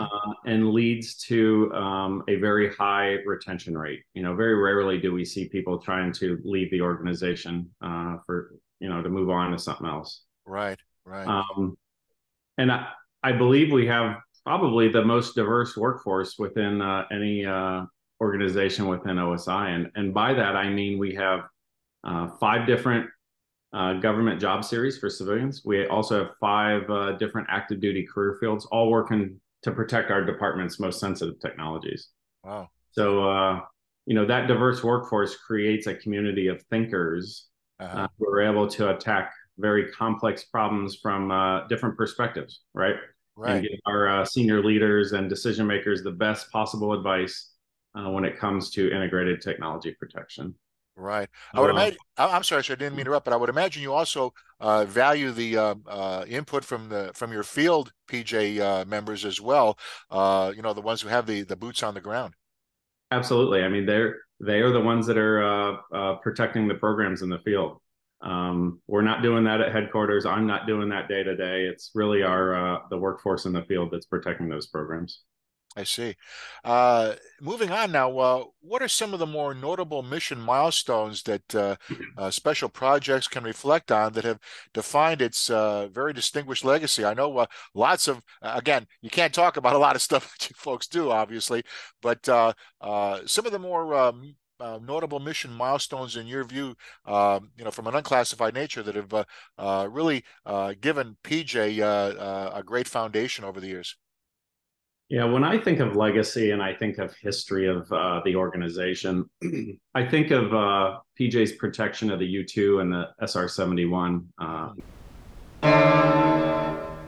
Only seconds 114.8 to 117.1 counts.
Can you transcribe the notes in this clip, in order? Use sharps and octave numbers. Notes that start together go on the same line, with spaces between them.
D#2 D3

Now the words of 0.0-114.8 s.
uh, and leads to um, a very high retention rate. You know, very rarely do we see people trying to leave the organization uh, for, you know, to move on to something else. Right, right. Um, and I, I believe we have probably the most diverse workforce within uh, any uh, organization within OSI. And, and by that, I mean we have uh, five different uh, government job series for civilians. We also have five uh, different active duty career fields, all working to protect our department's most sensitive technologies. Wow. So, uh, you know, that diverse workforce creates a community of thinkers uh-huh. Uh, who are able to attack very complex problems from uh, different perspectives, right? Right. And give our uh, senior leaders and decision makers the best possible advice when it comes to integrated technology protection. Right. I would imagine. I'm sorry, sir, I didn't mean to interrupt, but I would imagine you also uh, value the uh, uh, input from the from your field PJ uh, members as well. Uh, you know, the ones who have the the boots on the ground. Absolutely. I mean, they're they are the ones that are uh, protecting the programs in the field. Um, we're not doing that at headquarters. I'm not doing that day to day. It's really our the workforce in the field that's protecting those programs. I see. Uh, moving on now, uh, what are some of the more notable mission milestones that uh, uh special projects can reflect on that have defined its uh, very distinguished legacy? I know uh, lots of, again, you can't talk about a lot of stuff that you folks do, obviously, but some of the more um, uh, notable mission milestones in your view, uh, you know, from an unclassified nature that have uh, uh really uh, given PJ uh, a great foundation over the years? Yeah, when I think of legacy and I think of history of the organization, I think of PJ's protection of the U 2 and the SR 71 mm-hmm.